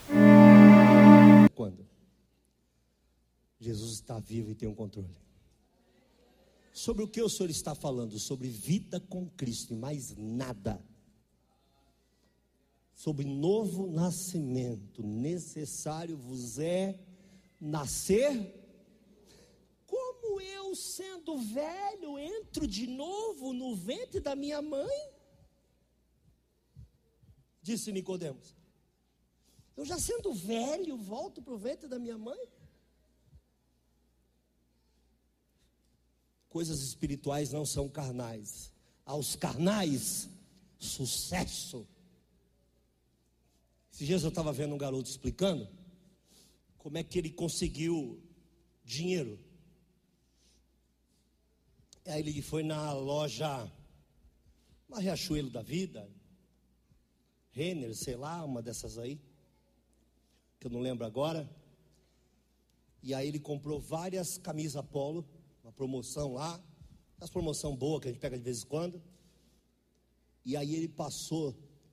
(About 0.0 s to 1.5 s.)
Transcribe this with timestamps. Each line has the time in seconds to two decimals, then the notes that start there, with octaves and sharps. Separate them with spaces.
0.11 B2 G#3 D4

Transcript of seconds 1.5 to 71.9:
quando. Jesus está vivo e tem um controle. Sobre o que o Senhor está falando? Sobre vida com Cristo e mais nada. Sobre novo nascimento. Necessário vos é nascer. Como eu, sendo velho, entro de novo no ventre da minha mãe? disse Nicodemos. Eu já sendo velho, volto para o ventre da minha mãe? Coisas espirituais não são carnais. Aos carnais, sucesso. Esses dias eu estava vendo um garoto explicando como é que ele conseguiu dinheiro. Aí ele foi na loja, uma Riachuelo da Vida, Renner, sei lá, uma dessas aí, que eu não lembro agora. E aí ele comprou várias camisas polo, uma promoção lá, as promoção boa que a gente pega de vez em quando. E aí ele passou